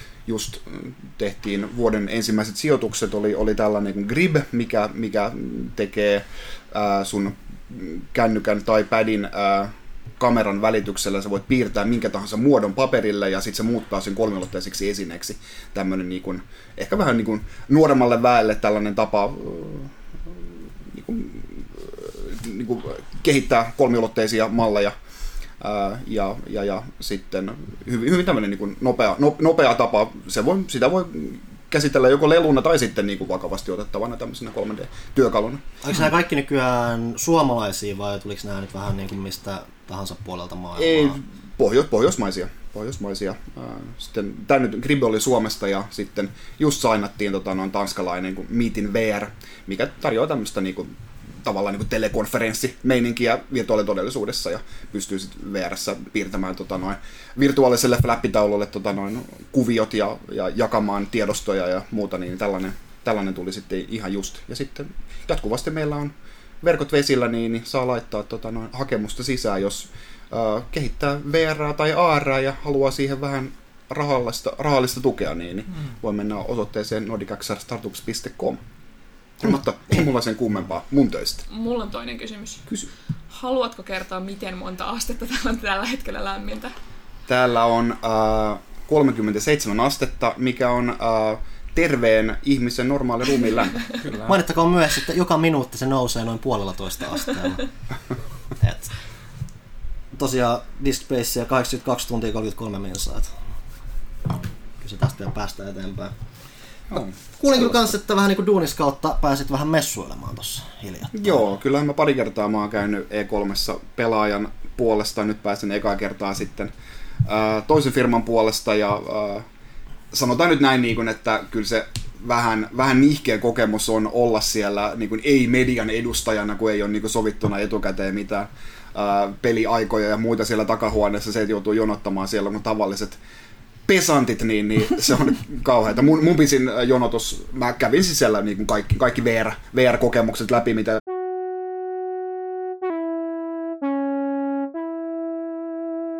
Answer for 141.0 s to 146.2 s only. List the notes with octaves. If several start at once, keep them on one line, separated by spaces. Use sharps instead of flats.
F#4
F#4
E4
C#4
E4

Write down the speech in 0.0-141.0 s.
just tehtiin vuoden ensimmäiset sijoitukset, oli, oli tällainen kuin Grib, mikä, mikä tekee ää, sun kännykän tai padin ää, kameran välityksellä, sä voit piirtää minkä tahansa muodon paperille ja sitten se muuttaa sen kolmiulotteiseksi esineeksi. Tämmöinen niin kuin, ehkä vähän niin kuin nuoremmalle väelle tällainen tapa niin kuin, äh, niin kuin kehittää kolmiulotteisia malleja. Ää, ja, ja, ja sitten hyvin, hyvin tämmöinen niin kuin nopea, no, nopea tapa, se voi, sitä voi käsitellä joko leluna tai sitten niin kuin vakavasti otettavana tämmöisenä 3D-työkaluna. Onko nämä kaikki nykyään suomalaisia vai tuliko nämä nyt vähän niin kuin mistä tahansa puolelta maailmaa? Ei, pohjo, pohjoismaisia. pohjoismaisia. Sitten, tämä nyt Gribbe oli Suomesta ja sitten just sainattiin tota, noin tanskalainen kuin Meetin VR, mikä tarjoaa tämmöistä niin kuin, tavallaan niin telekonferenssimeininkiä virtuaalitodellisuudessa ja pystyy sitten VRssä piirtämään tota, noin, virtuaaliselle flappitaululle tota, noin, kuviot ja, ja jakamaan tiedostoja ja muuta, niin tällainen, tällainen tuli sitten ihan just. Ja sitten jatkuvasti meillä on verkot vesillä, niin, niin saa laittaa tota, noin, hakemusta sisään, jos äh, kehittää VR tai AR ja haluaa siihen vähän rahallista, rahallista tukea, niin, niin mm. voi mennä osoitteeseen nordicaxrstartups.com. Mutta ei mulla sen kummempaa mun töistä. Mulla on toinen kysymys. Kysy. Haluatko kertoa, miten monta astetta täällä on tällä hetkellä lämmintä? Täällä on äh, 37 astetta, mikä on äh, terveen ihmisen normaali ruumiin lämpö. Kyllä. Mainittakoon myös, että joka minuutti se nousee noin puolella toista asteella. Et, tosiaan Disk Space 82 tuntia 33 minsaa. Kyllä se tästä vielä päästään eteenpäin. Joo. Kuulin kyllä kans, että vähän niinku duunis kautta pääsit vähän messuilemaan tossa hiljattain. Joo, kyllähän mä pari kertaa mä oon käynyt E3 pelaajan puolesta, nyt pääsen ekaa kertaa sitten ää, toisen firman puolesta ja ää, sanotaan nyt näin, niin kuin, että kyllä se vähän, vähän nihkeä kokemus on olla siellä niin kuin ei-median edustajana, kun ei ole niin kuin sovittuna etukäteen mitään ää, peliaikoja ja muita siellä takahuoneessa, se, että joutuu jonottamaan siellä, kun tavalliset pesantit, niin, niin se on kauheata. Mun, mun pisin jonotus, mä kävin sisällä niin kuin kaikki, kaikki VR, VR-kokemukset läpi, mitä,